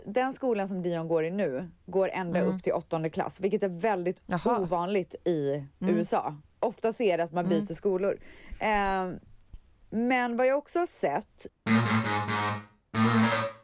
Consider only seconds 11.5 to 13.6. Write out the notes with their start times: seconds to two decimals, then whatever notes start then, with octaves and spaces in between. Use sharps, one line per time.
11.67 A2
11.75 A#2
11.85 G#2
11.90 A2
12.04 G#2
12.28 G#2
12.94 A2
13.04 A#2
13.13 A2
13.22 A#2
13.31 A2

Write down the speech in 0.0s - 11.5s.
den skolan som Dion går i nu går ända Mm. upp till åttonde klass, vilket är väldigt Jaha. ovanligt i Mm. USA. Ofta så är det att man byter Mm. skolor. Eh, men vad jag också har sett